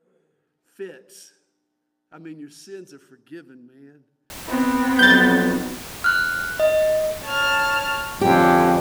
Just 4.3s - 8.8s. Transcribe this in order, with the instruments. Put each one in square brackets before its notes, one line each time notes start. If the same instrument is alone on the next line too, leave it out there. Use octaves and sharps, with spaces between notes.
[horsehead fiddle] B3 C4
[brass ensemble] B1 F2 F#3 [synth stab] G6 A6
[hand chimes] F6 F#6
D#5
[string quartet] C#5 A5 F6
[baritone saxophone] F2 [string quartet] D3 G#3 C#4 [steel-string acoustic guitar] G4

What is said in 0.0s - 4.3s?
fits. I mean, your sins are forgiven, man.